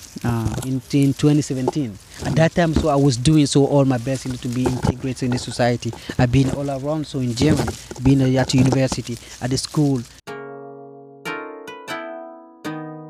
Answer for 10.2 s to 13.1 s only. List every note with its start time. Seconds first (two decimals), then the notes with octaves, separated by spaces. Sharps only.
10.27 C#3 A#3
11.25 C#4 D#4 F4 A4 A#4
11.67 B4
11.88 B3 E4 F#5 G5 A5
12.65 D#3 B3 D#4